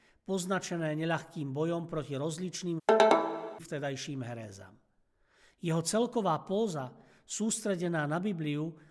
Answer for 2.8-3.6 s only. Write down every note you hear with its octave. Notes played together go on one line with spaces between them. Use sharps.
A3
A3
E3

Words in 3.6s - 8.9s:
vtedajším herézam. Jeho celková póza, sústredená na Bibliu,